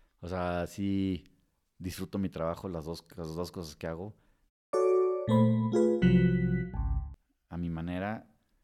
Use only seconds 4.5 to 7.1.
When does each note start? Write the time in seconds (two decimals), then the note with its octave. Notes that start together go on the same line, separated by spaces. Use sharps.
4.73 F#4 A4 C#5 D5 D6
5.27 A#2 A3 C5 B5
5.72 A3 F4 G#4 B4
6.02 B1 C3 F3 F#3 F#6 B6
6.74 G#1 C#2